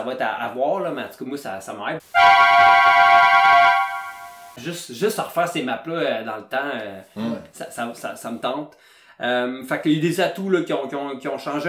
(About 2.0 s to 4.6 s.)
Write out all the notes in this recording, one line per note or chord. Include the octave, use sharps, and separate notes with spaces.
F5 G5 B5 C#6